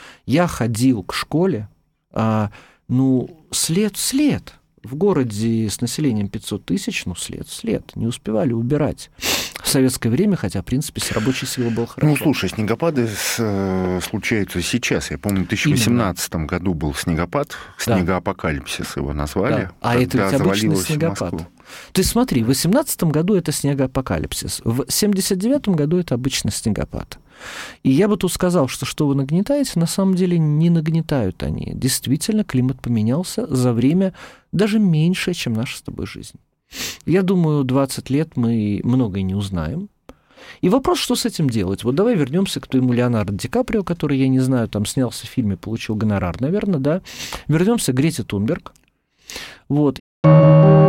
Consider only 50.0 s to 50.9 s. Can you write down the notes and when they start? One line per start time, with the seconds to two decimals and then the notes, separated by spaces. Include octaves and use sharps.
50.24 D#3 C#5
50.43 D#3
50.63 G3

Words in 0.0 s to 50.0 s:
Я ходил к школе, а, ну, след в след. В городе с населением 500 тысяч, ну, след след. Не успевали убирать в советское время, хотя, в принципе, с рабочей силой было хорошо. Ну, слушай, снегопады э, случаются сейчас. Я помню, в 2018 Именно. году был снегопад, снегоапокалипсис его назвали. Да. А это ведь обычный снегопад. Москву. Ты смотри, в 18 году это снегоапокалипсис, в 79 году это обычный снегопад. И я бы тут сказал, что что вы нагнетаете, на самом деле не нагнетают они. Действительно, климат поменялся за время даже меньше, чем наша с тобой жизнь. Я думаю, 20 лет мы многое не узнаем. И вопрос, что с этим делать? Вот давай вернемся к твоему Леонардо Ди Каприо, который, я не знаю, там снялся в фильме, получил гонорар, наверное, да. Вернемся к Грете Тунберг. Вот,